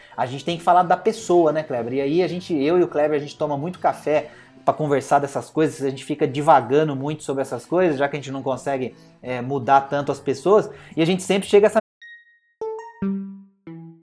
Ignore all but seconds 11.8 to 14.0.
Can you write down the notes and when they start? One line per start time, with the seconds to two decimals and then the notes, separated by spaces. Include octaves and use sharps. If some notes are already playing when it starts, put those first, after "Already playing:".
12.02 A#6
12.61 A4
12.79 A#5
13.02 G3
13.67 E3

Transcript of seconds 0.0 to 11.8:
A gente tem que falar da pessoa, né, Kleber? E aí a gente, eu e o Kleber, a gente toma muito café para conversar dessas coisas, a gente fica divagando muito sobre essas coisas, já que a gente não consegue é, mudar tanto as pessoas, e a gente sempre chega a essa